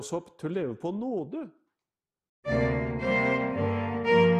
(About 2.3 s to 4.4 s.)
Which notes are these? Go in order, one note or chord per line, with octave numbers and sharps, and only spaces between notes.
D2 C3 A#3 D5
C3 G3 A#3 C5
G2 D3 A#3
G2 F3 A#3 A#4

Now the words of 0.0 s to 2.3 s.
oss opp til å leve på nåde.